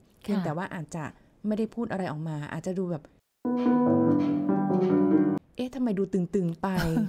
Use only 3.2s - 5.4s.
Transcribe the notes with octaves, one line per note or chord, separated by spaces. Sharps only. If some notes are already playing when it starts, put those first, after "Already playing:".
B3
B3
A2
G2
G2
G3
F#3
G2
D#3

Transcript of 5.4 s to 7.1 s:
เอ๊ะทำไมดูตึงๆไป